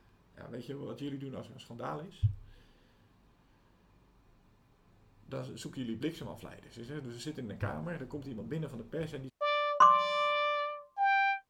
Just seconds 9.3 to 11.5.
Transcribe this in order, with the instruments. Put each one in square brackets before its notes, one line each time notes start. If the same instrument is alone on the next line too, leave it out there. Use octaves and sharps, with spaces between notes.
[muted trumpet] D5
[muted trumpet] D5 [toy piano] C6 D6
[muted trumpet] G5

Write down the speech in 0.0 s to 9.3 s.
ja, weet je wat jullie doen als er een schandaal is? Dan zoeken jullie bliksemafleiders. Dus, we zitten in een kamer, er komt iemand binnen van de pers en die